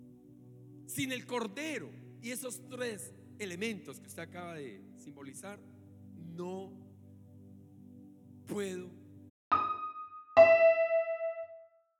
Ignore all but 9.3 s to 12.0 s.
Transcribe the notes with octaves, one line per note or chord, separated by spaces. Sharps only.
D#6
E5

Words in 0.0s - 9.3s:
Sin el cordero y esos tres elementos que usted acaba de simbolizar, no puedo